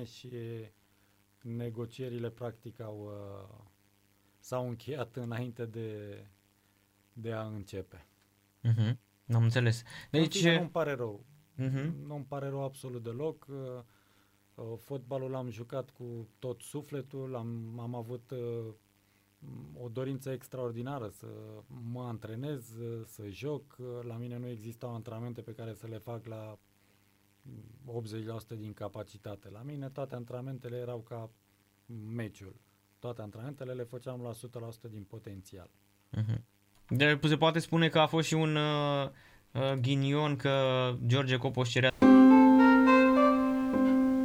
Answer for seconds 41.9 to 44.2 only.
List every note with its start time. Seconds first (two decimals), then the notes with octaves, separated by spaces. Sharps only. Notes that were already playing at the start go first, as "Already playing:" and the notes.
42.02 C4 G4
42.30 A4
42.59 A#4
42.87 C5
43.16 D5
43.73 C4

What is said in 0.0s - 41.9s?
și negocierile practic au, uh, s-au încheiat înainte de, de a începe. Uh-huh. Am înțeles. Deci... Nu-mi pare rău. Uh-huh. Nu-mi pare rău absolut deloc. Uh, uh, fotbalul l-am jucat cu tot sufletul, am, am avut uh, o dorință extraordinară să mă antrenez, să joc. La mine nu existau antrenamente pe care să le fac la 80% din capacitate. La mine toate antrenamentele erau ca meciul. Toate antrenamentele le făceam la 100% din potențial. Uh-huh. De, se poate spune că a fost și un uh, uh, ghinion că George Copos cerea